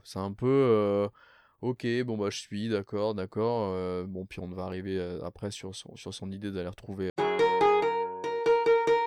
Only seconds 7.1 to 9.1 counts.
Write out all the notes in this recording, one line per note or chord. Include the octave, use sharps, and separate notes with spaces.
F#2 C#3 F#3 G#4
A#4
G#4
A#4
A#4
A#4
A#4
A#4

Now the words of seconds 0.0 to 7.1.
C'est un peu. Ok, bon bah je suis d'accord, d'accord. euh, bon puis on va arriver euh, après sur son, sur son idée d'aller retrouver